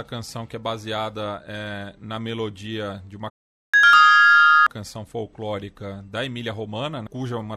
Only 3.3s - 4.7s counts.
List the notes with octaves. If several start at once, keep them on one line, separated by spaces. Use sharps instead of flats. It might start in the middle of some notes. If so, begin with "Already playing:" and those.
G#6
F6
D#6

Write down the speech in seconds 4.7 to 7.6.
canção folclórica da Emília Romana, cuja uma